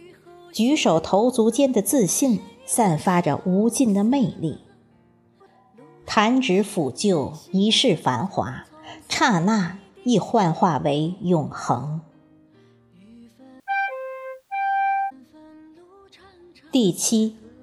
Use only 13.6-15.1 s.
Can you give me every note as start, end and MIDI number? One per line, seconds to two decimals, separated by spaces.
13.67 13.88 79
13.89 14.31 72
14.51 15.05 79